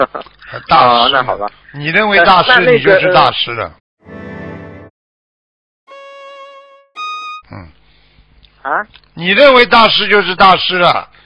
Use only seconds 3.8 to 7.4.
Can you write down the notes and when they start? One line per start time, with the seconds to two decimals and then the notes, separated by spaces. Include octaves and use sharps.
4.04 E2 G2 C3 E3 A3 D4
5.88 C#5
6.96 D#6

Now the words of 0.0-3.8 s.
大啊师，那好吧。你认为大师，那那个你就是大师了。